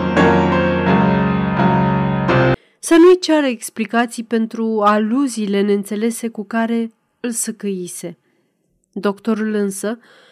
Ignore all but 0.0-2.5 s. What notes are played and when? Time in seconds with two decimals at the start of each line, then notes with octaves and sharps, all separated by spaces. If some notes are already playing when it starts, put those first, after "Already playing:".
Already playing: F2 D#3 F#3 A#3 C#4 C5
0.16 F2 D#3 F#3 A#3 C#4 C#5
0.52 C5
0.86 C#2 C#3 F#3
1.57 C#2 C#3 F#3
2.28 C2 C3 F3 C5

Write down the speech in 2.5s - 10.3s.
să nu-i ceară explicații pentru aluziile neînțelese cu care îl săcăise. Doctorul însă